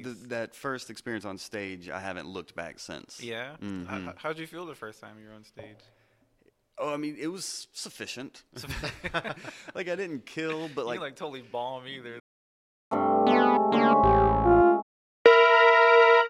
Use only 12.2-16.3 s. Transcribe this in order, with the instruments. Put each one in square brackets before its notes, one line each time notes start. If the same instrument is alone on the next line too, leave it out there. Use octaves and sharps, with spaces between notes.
[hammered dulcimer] G2 C3 A3
[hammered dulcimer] G#3 A3 [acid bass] B3
[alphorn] D3 [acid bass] A#3 [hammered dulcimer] C#4 C5 E5
[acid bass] A1 [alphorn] G4
[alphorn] F4
[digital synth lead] A#4 [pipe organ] E5 B5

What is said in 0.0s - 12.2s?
Th- that first experience on stage, I haven't looked back since. Yeah. Mhm. How, how'd you feel the first time you were on stage? Oh, I mean, it was sufficient. like I didn't kill, but Like, like, you like totally bomb either.